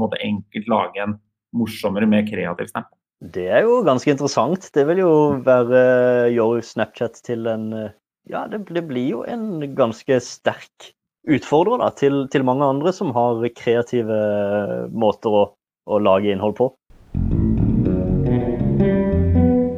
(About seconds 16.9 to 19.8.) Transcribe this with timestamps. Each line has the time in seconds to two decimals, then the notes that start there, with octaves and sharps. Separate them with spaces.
17.15 F1
17.31 A1
17.57 D1
17.69 B1
17.85 F#2
18.07 F#1
18.26 B2
18.41 A#2
18.60 C#2
18.80 G3
19.12 F2
19.35 B3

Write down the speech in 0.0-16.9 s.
en måte enkelt lage en morsommere, mer kreativ snap. Det er jo ganske interessant. Det vil jo være gjøre Snapchat til en eh, ja, det, det, blir jo en ganske sterk utfordrer da, til, til, mange andre som har kreative måter å, å lage innhold på.